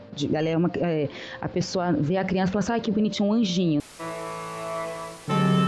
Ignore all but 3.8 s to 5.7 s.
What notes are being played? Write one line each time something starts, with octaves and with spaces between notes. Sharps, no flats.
A2 E3
D3 F#3 G#3 C4 G4 A4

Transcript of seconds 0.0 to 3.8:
De, ela é uma, é, a pessoa vê a criança e fala assim, ah, que bonitinho, um anjinho.